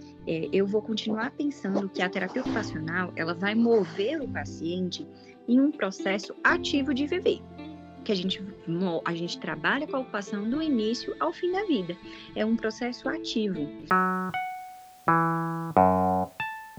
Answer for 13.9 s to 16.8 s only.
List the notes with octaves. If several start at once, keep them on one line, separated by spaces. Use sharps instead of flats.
F#3
F#5
E3
F#2
A5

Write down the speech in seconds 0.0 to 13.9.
É, eu vou continuar pensando que a terapia ocupacional ela vai mover o paciente em um processo ativo de viver que a gente, a gente trabalha com a ocupação do início ao fim da vida. É um processo ativo,